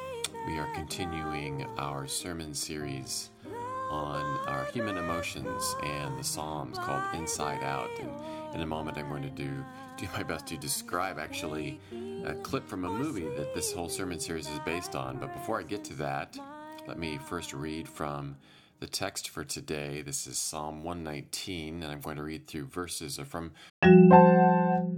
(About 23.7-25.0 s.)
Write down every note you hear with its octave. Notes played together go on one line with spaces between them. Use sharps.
F3 G3 F#4 E7
C5 F#5 A5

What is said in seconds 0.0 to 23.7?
We are continuing our sermon series on our human emotions and the Psalms called Inside Out. And in a moment, I'm going to do do my best to describe actually a clip from a movie that this whole sermon series is based on. But before I get to that, let me first read from the text for today. This is Psalm 119, and I'm going to read through verses from